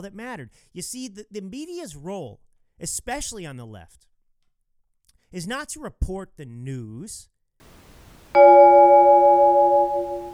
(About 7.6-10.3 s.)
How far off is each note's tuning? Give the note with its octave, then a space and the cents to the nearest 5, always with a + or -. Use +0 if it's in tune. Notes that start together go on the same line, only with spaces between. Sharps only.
F4 +0 C#5 +45 G#5 +0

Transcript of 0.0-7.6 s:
that mattered. You see, the, the media's role, especially on the left, is not to report the news,